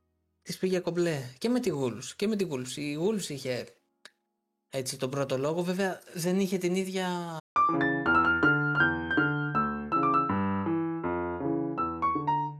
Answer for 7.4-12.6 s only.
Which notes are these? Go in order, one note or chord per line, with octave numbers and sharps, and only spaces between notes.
D6
C#3 E3
A6
E2 F6
E6
F6
D3 F6
F6
E2 G6
G6
D3 F6
D2 E6
C#3 E3 E6
D6
E6
G2
E3
F2
C#3 E3
E2 E6
C#6
D3
A#5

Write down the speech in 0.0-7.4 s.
της πήγε κομπλέ και με τη Wolves και με τη Wolves. Η Wolves είχε έτσι τον πρώτο λόγο. Βέβαια δεν είχε την ίδια,